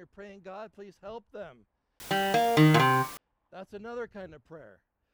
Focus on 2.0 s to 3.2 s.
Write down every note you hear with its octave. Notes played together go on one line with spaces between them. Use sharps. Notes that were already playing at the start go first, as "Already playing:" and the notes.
G3
A#3
D#3
A#2
C3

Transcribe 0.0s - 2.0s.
praying, God, please help them.